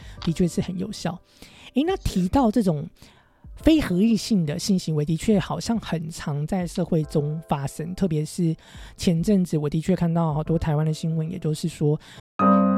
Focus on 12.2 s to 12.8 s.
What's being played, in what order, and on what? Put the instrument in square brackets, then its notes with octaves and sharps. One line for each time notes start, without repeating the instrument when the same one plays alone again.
[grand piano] G2 G3 C4 D#6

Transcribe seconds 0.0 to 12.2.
的确是很有效。诶，那提到这种非合意性的性行为的确好像很常在社会中发生，特别是前阵子，我的确看到好多台湾的新闻，也都是说，